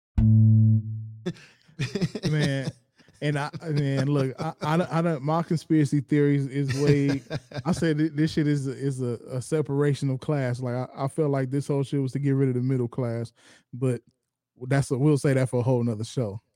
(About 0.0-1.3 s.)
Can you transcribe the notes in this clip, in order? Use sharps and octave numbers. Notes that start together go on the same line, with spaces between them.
A2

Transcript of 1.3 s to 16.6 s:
man. And I man, look, I, I, don't- I don't. My conspiracy theories is way. I said this shit is a, is a, a separation of class. Like I, I felt like this whole shit was to get rid of the middle class, but that's a, we'll say that for a whole nother show.